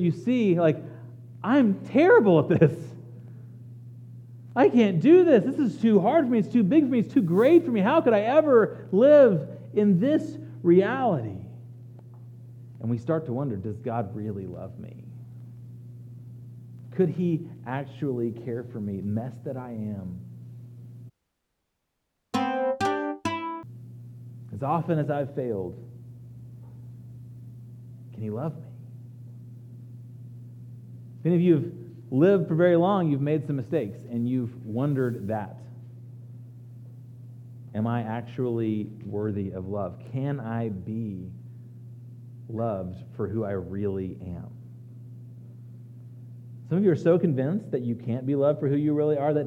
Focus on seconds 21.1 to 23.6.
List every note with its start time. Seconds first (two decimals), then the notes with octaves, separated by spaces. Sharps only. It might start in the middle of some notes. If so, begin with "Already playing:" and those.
22.34 B3 C4
22.81 D4 G4
23.25 E4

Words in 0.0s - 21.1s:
you see, like, I'm terrible at this. I can't do this. This is too hard for me. It's too big for me. It's too great for me. How could I ever live in this reality. And we start to wonder does God really love me? Could He actually care for me, mess that I am?